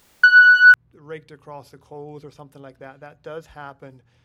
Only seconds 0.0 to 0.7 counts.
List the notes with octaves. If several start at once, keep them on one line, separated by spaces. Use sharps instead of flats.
F#6